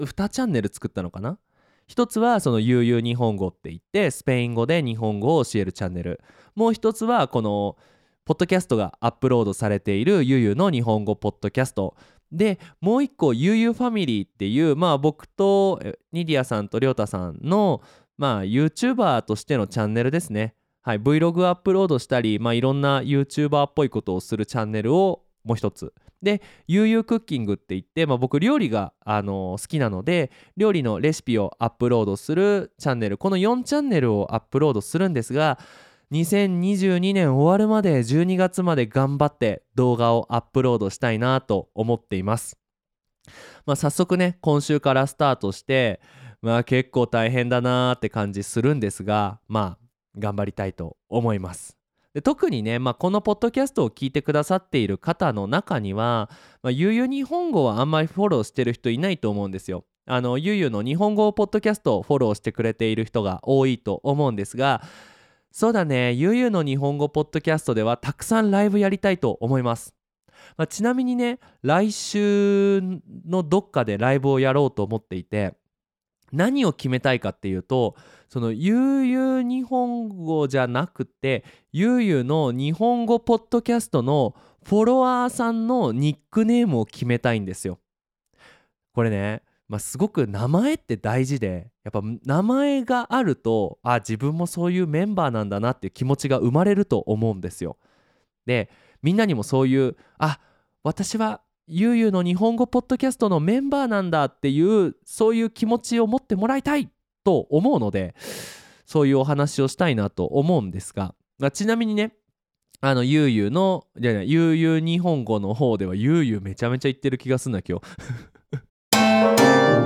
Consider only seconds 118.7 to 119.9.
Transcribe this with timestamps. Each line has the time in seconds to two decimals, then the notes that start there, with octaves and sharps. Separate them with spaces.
118.93 A3 G5 C6 G6
119.22 A#4 C#5 E5
119.37 C#3 C4 G4 A#4 D5
119.68 A#2 D#3